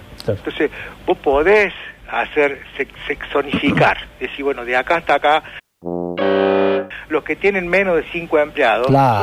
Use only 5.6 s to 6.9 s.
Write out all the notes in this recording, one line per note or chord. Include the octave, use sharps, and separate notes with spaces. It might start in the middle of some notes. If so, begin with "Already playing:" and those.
F2
G2 G4 C#5